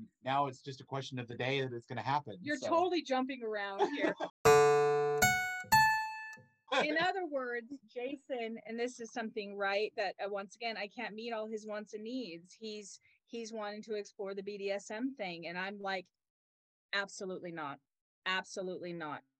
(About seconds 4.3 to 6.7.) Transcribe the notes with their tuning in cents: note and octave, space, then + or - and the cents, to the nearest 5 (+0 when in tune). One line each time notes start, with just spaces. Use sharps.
D3 -10
F#5 -5
A5 -10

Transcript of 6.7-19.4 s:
In other words, Jason, and this is something right that uh, once again I can't meet all his wants and needs. He's he's wanting to explore the BDSM thing, and I'm like, absolutely not, absolutely not.